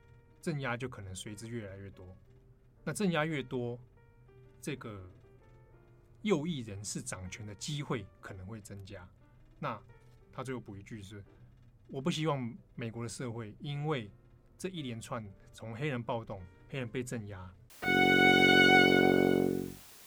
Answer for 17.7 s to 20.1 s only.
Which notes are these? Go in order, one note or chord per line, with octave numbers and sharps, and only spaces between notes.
F#1 F#5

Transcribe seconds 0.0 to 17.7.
镇压就可能随之越来越多。那镇压越多，这个右翼人士掌权的机会可能会增加。那他最后补一句是：我不希望美国的社会因为。”这一连串从黑人暴动、黑人被镇压、